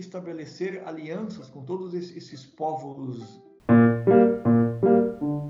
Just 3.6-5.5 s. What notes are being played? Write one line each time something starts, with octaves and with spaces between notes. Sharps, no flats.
A#2
G3 A#3
A#2
G3 A#3
D3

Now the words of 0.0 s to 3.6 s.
estabelecer alianças com todos esses povos